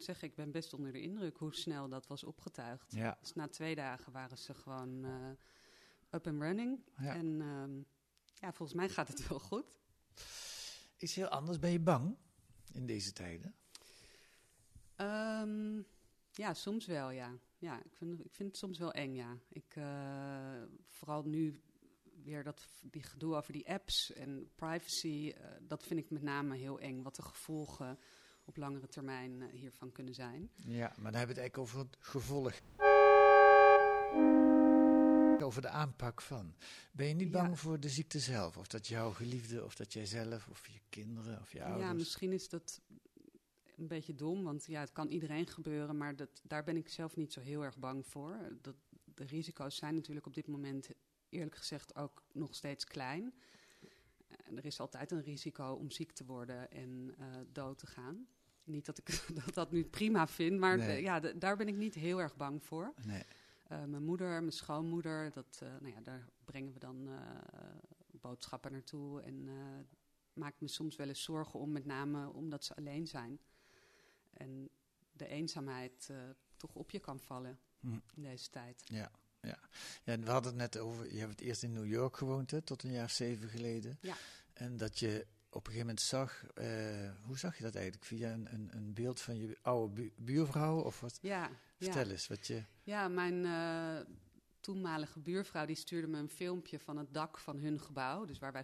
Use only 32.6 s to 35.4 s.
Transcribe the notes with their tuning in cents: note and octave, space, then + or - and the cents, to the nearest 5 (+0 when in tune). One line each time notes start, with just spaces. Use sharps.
G#4 +0 C#5 +35 G5 +20
C4 +0 D#4 +0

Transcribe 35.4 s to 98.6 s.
over de aanpak van. Ben je niet bang Ja. voor de ziekte zelf? Of dat jouw geliefde, of dat jijzelf, of je kinderen, of je ouders? Ja, misschien is dat een beetje dom, want ja, het kan iedereen gebeuren, maar dat, daar ben ik zelf niet zo heel erg bang voor. Dat, de risico's zijn natuurlijk op dit moment eerlijk gezegd ook nog steeds klein. En er is altijd een risico om ziek te worden en eh, dood te gaan. Niet dat ik dat, dat nu prima vind, maar Nee. de- ja, de- daar ben ik niet heel erg bang voor. Nee. Eh, mijn moeder, mijn schoonmoeder, dat, eh, nou ja, daar brengen we dan boodschappen naartoe. En eh maak me soms wel eens zorgen om, met name omdat ze alleen zijn. En de eenzaamheid eh, toch op je kan vallen Hm. in deze tijd. Ja, ja. ja, en we hadden het net over, je hebt het eerst in New York gewoond, hè, tot een jaar of zeven geleden. Ja. En dat je op een gegeven moment zag, eh, hoe zag je dat eigenlijk? Via een, een, een beeld van je oude bu- buurvrouw? Of wat? Ja, Vertel ja. eens, wat je... ja mijn eh, toenmalige buurvrouw die stuurde me een filmpje van het dak van hun gebouw, dus waar wij